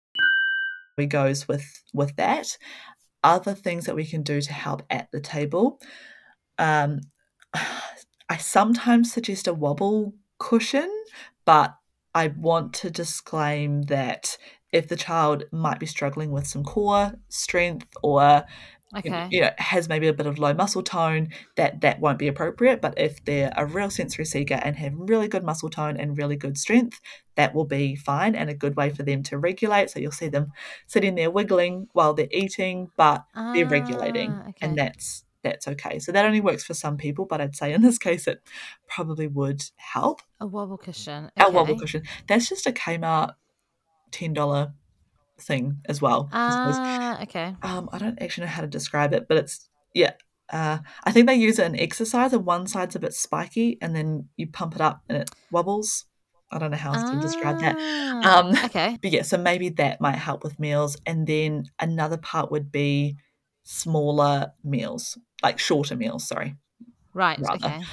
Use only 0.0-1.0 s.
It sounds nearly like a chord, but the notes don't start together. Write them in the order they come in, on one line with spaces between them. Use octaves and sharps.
F#7 G6 F#6